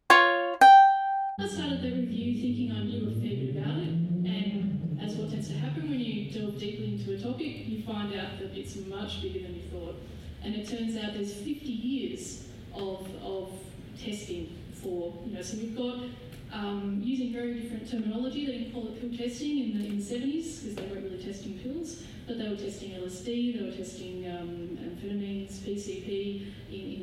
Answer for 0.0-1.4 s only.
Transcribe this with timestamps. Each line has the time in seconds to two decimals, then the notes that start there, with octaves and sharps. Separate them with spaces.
0.10 F4 C#5 C#6
0.61 G5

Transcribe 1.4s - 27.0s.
I started the review thinking I knew a fair bit about it, and as what tends to happen when you delve deeply into a topic, you find out that it's much bigger than you thought. And it turns out there's 50 years of, of testing for, you know, so we've got um, using very different terminology. They didn't call it pill testing in the, in the 70s because they weren't really testing pills, but they were testing LSD, they were testing um, amphetamines, PCP in, in